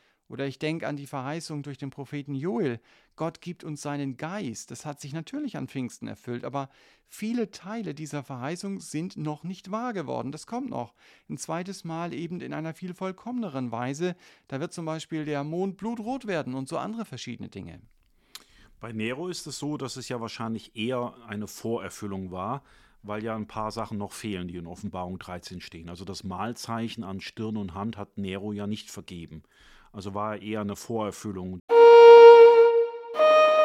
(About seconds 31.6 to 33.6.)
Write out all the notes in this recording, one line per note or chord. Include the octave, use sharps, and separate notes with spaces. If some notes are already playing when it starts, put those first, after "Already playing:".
A#4
D#5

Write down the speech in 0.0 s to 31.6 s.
Oder ich denke an die Verheißung durch den Propheten Joel. Gott gibt uns seinen Geist. Das hat sich natürlich an Pfingsten erfüllt, aber viele Teile dieser Verheißung sind noch nicht wahr geworden. Das kommt noch. Ein zweites Mal eben in einer viel vollkommeneren Weise. Da wird zum Beispiel der Mond blutrot werden und so andere verschiedene Dinge. Bei Nero ist es so, dass es ja wahrscheinlich eher eine Vorerfüllung war, weil ja ein paar Sachen noch fehlen, die in Offenbarung 13 stehen. Also das Malzeichen an Stirn und Hand hat Nero ja nicht vergeben. Also war eher eine Vorerfüllung.